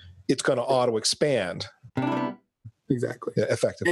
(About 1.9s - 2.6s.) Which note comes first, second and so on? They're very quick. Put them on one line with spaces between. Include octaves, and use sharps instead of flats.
C3 D4 E4 G3 B3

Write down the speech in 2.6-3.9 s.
exactly effectively.